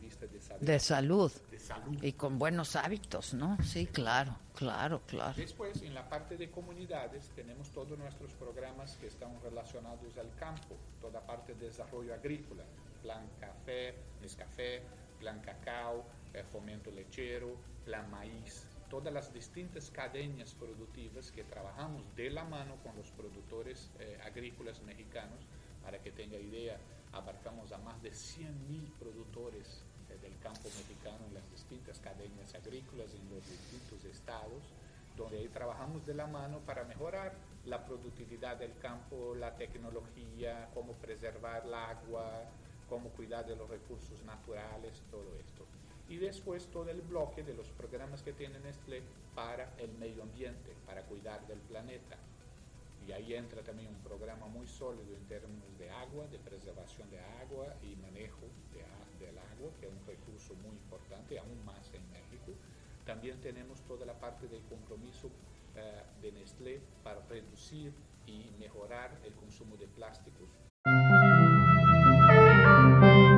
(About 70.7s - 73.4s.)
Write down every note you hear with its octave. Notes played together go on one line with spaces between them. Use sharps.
C3 F5
G3 F5
E5
E3
E2
E2
C3
E2 A4
A#4
G3
D5
C3
G3 C5